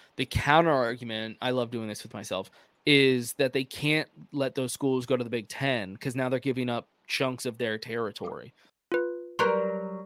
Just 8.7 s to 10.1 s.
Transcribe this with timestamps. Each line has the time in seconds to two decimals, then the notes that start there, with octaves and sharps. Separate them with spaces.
8.92 F4 B4
9.39 F#3 G3 A#4 B4 A#5 C6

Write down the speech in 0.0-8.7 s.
The counter argument, I love doing this with myself, is that they can't let those schools go to the Big Ten because now they're giving up chunks of their territory.